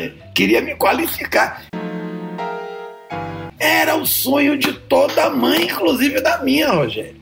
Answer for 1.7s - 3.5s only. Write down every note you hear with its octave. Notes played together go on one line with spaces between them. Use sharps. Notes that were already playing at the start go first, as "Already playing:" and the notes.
F3 F#3 A3 D#4 F4
G#4 A#4 E5 F5 G5 A#5
G1 G2 E3 F5 G#5 C#7